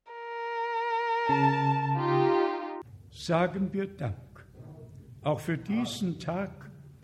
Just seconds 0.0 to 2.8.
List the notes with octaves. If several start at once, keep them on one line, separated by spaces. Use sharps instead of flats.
A#4
C#3 A5
D#4 F4 G4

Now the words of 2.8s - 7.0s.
sagen wir Dank, auch für diesen Tag,